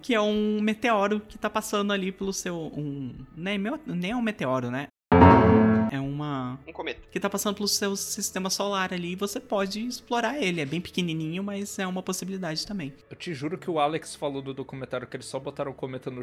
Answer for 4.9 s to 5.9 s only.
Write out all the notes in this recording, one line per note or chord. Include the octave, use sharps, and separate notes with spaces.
F2
F#2
A2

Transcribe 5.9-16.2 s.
É uma. Um cometa. Que tá passando pelo seu sistema solar ali e você pode explorar ele. É bem pequenininho, mas é uma possibilidade também. Eu te juro que o Alex falou no documentário que eles só botaram cometa no